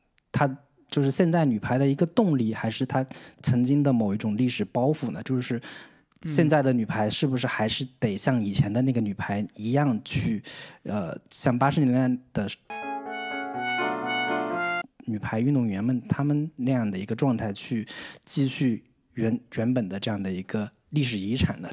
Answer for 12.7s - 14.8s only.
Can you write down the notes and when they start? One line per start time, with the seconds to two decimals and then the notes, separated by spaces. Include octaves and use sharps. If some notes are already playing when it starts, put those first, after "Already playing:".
Already playing: A3 G#5
12.82 C#4 G#4
13.06 A3 F#5
13.30 C#4 G#4
13.54 B2 F#5
13.78 F#3 A3 D4 F4
14.02 B2 F#5
14.26 F#3 A3 D4 F4
14.50 F3 F5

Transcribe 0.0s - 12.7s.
它就是现代女排的一个动力，还是它曾经的某一种历史包袱呢？就是。现在的女排是不是还是得像以前的那个女排一样去，呃，像八十年代的